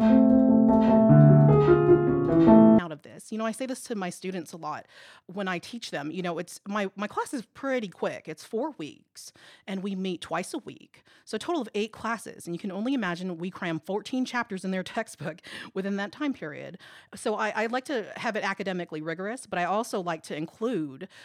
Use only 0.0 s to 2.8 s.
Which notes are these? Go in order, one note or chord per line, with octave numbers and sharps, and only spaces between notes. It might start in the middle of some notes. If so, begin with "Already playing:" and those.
Already playing: A3
C4
C4
A3
A3
A3
D3
F#3
G#4
F4
F4
C#4
E3
A3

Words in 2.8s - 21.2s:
out of this. You know, I say this to my students a lot when I teach them. You know, it's my my class is pretty quick. It's 4 weeks and we meet twice a week. So a total of 8 classes and you can only imagine we cram 14 chapters in their textbook within that time period. So I, I like to have it academically rigorous, but I also like to include